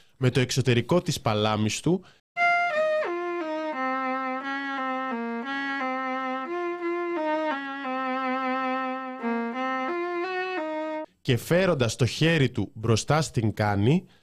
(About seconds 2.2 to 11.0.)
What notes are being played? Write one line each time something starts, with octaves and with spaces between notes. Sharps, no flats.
F5
D#5
F4
D#4
C4
C#4
C4
A#3
C#4
C4
F4
F4
D#4
C#4
C4
A#3
C4
F4
F#4
D#4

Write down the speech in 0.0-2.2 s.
με το εξωτερικό της παλάμης του